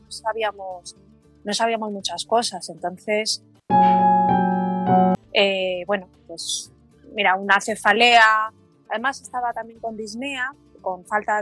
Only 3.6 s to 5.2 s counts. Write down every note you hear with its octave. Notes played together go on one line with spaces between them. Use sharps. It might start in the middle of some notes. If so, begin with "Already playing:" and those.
A#2 F#3 G#5
G#5
A#2 F#3 G5
A#2 F#3 F#5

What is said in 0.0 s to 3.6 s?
sabíamos, no sabíamos muchas cosas. Entonces,